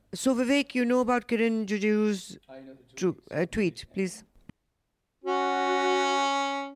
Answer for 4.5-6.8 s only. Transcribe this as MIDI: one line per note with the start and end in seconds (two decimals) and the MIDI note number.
5.24 6.72 61
5.24 6.24 66